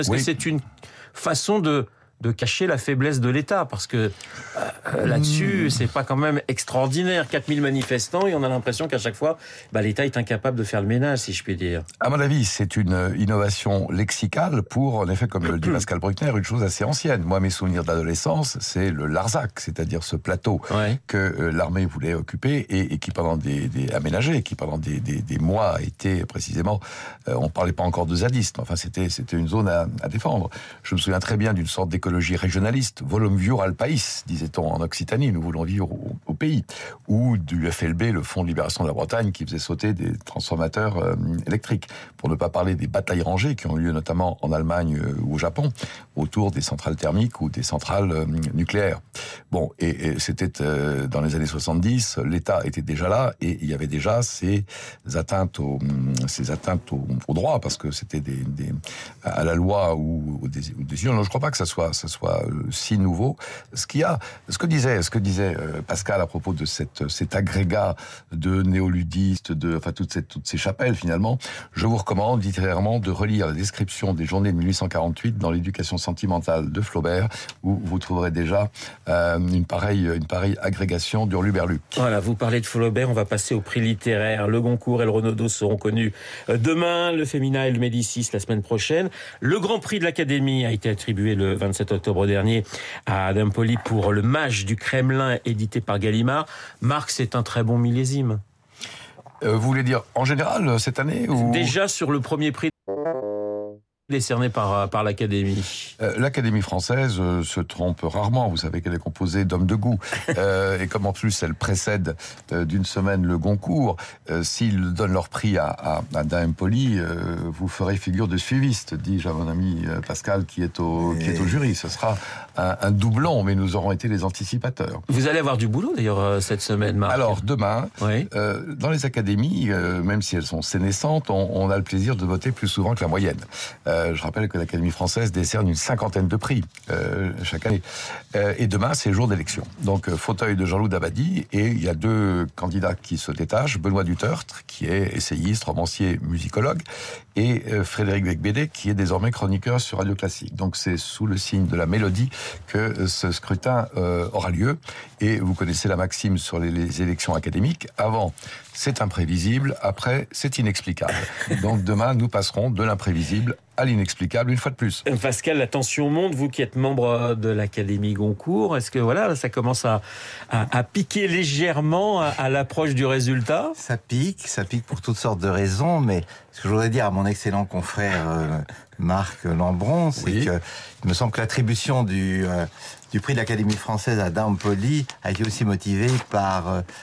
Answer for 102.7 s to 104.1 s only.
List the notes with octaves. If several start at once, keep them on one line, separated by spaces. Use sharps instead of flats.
G2
D3
E3
C3
G#2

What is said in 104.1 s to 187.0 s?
décerné par, euh, par l'Académie. Euh, L'Académie française euh, se trompe rarement. Vous savez qu'elle est composée d'hommes de goût. Euh, et comme en plus elle précède euh, d'une semaine le Goncourt, euh, s'ils donnent leur prix à, à, à Dame Poli, euh, vous ferez figure de suiviste, dis-je à mon ami Pascal qui est au, qui est au jury. Ce sera un, un doublon, mais nous aurons été les anticipateurs. Vous allez avoir du boulot d'ailleurs cette semaine, Marc. Alors demain, oui. euh, dans les académies, euh, même si elles sont bourse est naissante, on, a le plaisir de voter plus souvent que la moyenne. Euh, je rappelle que l'Académie française décerne une cinquantaine de prix euh, chaque année. Euh, et demain, c'est jour d'élection. Donc, fauteuil de Jean-Loup Dabadi, et il y a deux candidats qui se détachent. Benoît Dutertre, qui est essayiste, romancier, musicologue, et Frédéric Becbédé, qui est désormais chroniqueur sur Radio Classique. Donc, c'est sous le signe de la mélodie que ce scrutin aura lieu. Et vous connaissez la maxime sur les, les élections académiques. Avant, c'est imprévisible. Après, c'est inexplicable. Donc demain, nous passerons de l'imprévisible à l'inexplicable une fois de plus. Pascal, la tension monte. Vous qui êtes membre de l'Académie Goncourt, est-ce que voilà, ça commence à, à, à piquer légèrement à, à l'approche du résultat? Ça pique, ça pique pour toutes sortes de raisons, mais ce que je voudrais dire à mon excellent confrère euh, Marc Lambron, c'est oui. que il me semble que l'attribution du euh, du prix de l'Académie française à Dame Poli a été aussi motivée par euh,